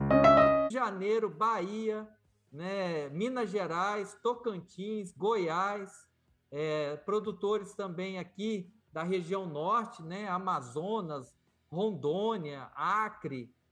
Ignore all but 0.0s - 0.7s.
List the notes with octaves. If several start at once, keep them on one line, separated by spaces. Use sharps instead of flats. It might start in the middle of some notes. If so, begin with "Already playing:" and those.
Already playing: C#2
C#4 D#5
E5
D#5